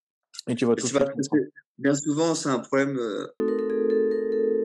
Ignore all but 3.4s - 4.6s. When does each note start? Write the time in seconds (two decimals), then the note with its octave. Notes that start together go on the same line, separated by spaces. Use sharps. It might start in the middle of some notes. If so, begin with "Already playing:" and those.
Already playing: A3 C4 D#4 F#4 A4
3.48 A#4
3.59 A4
3.70 G#4
3.90 A4
4.11 A#4
4.32 A4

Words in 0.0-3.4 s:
Et tu vas tout Bien souvent, c'est un problème.